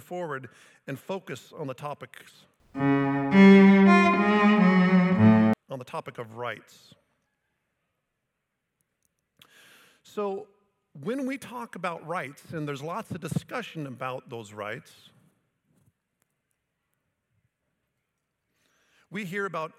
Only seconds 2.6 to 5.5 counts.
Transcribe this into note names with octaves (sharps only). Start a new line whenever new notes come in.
C#3
G3
F4
G#3
F#3
A2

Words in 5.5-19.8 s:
on the topic of rights. So, when we talk about rights, and there's lots of discussion about those rights, We hear about